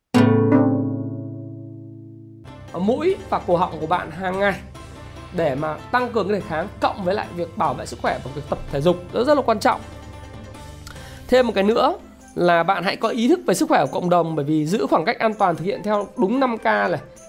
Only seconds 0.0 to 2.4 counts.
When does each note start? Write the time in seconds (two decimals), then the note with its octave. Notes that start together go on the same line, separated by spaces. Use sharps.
0.14 A2 C#3 A3 B3
0.52 C4 D4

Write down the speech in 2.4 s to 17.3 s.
ở mũi và cổ họng của bạn hàng ngày để mà tăng cường cái đề kháng cộng với lại việc bảo vệ sức khỏe và việc tập thể dục. Rất rất là quan trọng. Thêm một cái nữa là bạn hãy có ý thức về sức khỏe của cộng đồng bởi vì giữ khoảng cách an toàn thực hiện theo đúng 5K này